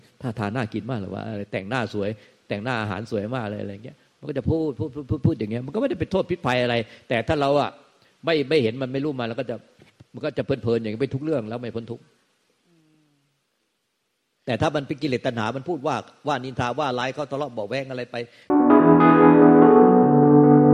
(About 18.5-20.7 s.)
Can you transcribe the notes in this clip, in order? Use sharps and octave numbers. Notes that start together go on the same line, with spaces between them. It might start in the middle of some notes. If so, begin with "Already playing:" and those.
Already playing: D4 F#4
B3
E4 G#4
E3
E3 G#4 B4
D4
B3
B3 F#4 A4
F#3
D3
D3
B3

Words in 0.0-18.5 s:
ถ้าทานน่ากินมากเลยว่าอะไรแต่งหน้าสวยแต่งหน้าอาหารสวยมากเลยอะไรเงี้ยมันก็จะพูดพูดพูดพูดพูดอย่างเงี้ยมันก็ไม่ได้เป็นโทษพิษภัยอะไรแต่ถ้าเราอะไม่ไม่เห็นมันไม่รู้มันแล้วก็จะมันก็จะเพลินๆอย่างนี้ไปทุกเรื่องแล้วไม่พ้นทุกแต่ถ้ามันเป็นกิเลสตัณหา มันพูดว่าว่านินทาว่าร้ายเขาทะเลาะเบาแวงอะไรไป